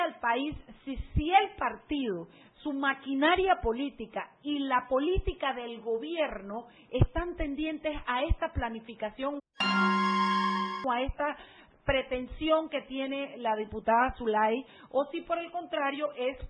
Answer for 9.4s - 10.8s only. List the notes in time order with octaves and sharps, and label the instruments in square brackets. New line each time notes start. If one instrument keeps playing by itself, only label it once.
[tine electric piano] G3 F#4 [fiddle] A#5 C6 [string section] C#6 G#6 [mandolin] F6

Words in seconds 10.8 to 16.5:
o a esta pretensión que tiene la diputada Zulay o si por el contrario es